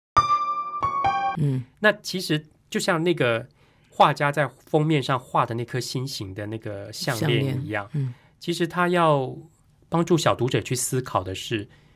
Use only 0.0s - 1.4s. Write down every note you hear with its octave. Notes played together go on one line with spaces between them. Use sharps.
D6
C#6
G5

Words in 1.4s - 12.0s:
嗯，那其实就像那个。画家在封面上画的那颗心形的那个项链一样，嗯，其实他要帮助小读者去思考的是，